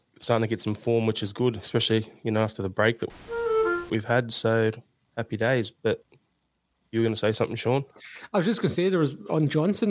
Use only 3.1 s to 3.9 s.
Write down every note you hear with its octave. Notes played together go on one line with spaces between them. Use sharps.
A#4
A4
F4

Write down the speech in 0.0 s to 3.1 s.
starting to get some form, which is good, especially you know after the break that